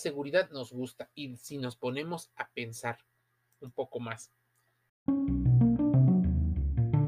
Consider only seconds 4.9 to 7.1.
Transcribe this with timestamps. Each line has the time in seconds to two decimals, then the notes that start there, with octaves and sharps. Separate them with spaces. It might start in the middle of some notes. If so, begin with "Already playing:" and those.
5.08 C#4
5.28 B1
5.45 B2
5.61 A#3
5.79 D4
5.94 C3
6.08 F#3
6.24 D#2
6.56 C#2
6.77 A#2
6.93 D3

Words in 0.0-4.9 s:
seguridad nos gusta y si nos ponemos a pensar un poco más,